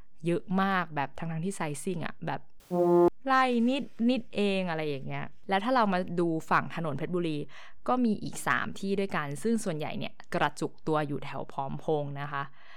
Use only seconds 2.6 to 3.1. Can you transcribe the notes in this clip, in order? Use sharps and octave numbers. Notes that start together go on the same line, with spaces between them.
F3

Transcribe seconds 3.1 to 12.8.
ไล่นิดนิดเองอะไรอย่างเงี้ย แล้วถ้าเรามาดูฝั่งถนนเพชรบุรี ก็มีอีก 3 ที่ด้วยกัน ซึ่งส่วนใหญ่เนี่ยกระจุกตัวอยู่แถวพร้อมพงนะคะ